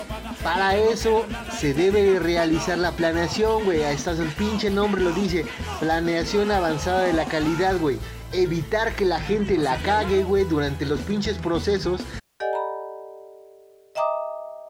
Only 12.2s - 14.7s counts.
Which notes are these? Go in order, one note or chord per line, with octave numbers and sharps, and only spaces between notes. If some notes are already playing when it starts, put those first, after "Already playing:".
G4 A4 D5 D#5 F#5 G#5
A#5 B5
D#5 E5 G5 A#5 D6 D#6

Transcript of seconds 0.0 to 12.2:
Para eso se debe realizar la planeación, güey. Ahí está el pinche nombre, lo dice. Planeación avanzada de la calidad, güey. Evitar que la gente la cague, güey, durante los pinches procesos